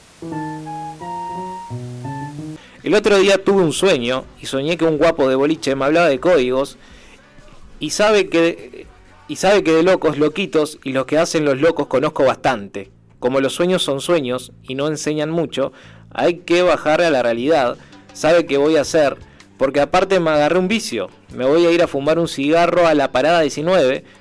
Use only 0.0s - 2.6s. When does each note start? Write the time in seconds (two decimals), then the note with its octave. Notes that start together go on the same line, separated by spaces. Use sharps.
0.22 E3
0.32 D#3 A5
0.66 G#5
1.01 F3 A#5
1.29 F3
1.35 F#3
1.70 B2
2.04 C#3 A5
2.21 D3
2.38 D#3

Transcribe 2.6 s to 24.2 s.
El otro día tuve un sueño y soñé que un guapo de boliche me hablaba de códigos y sabe que y sabe que de locos, loquitos y los que hacen los locos conozco bastante. Como los sueños son sueños y no enseñan mucho, hay que bajar a la realidad. Sabe qué voy a hacer, porque aparte me agarré un vicio. Me voy a ir a fumar un cigarro a la parada 19,